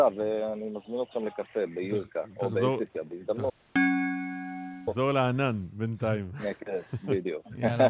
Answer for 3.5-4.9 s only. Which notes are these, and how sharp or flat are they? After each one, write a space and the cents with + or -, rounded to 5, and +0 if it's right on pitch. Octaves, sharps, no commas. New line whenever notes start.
F#3 +0 C#4 -20 F#5 +20